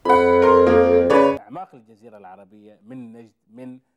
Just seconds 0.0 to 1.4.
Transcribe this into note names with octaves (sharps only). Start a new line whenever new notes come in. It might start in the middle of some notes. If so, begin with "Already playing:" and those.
F2 F#5 B5
A#4 C6
F3 A#3
C#3 B4 C#5 D5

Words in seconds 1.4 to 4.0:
أعماق الجزيرة العربية من نجد من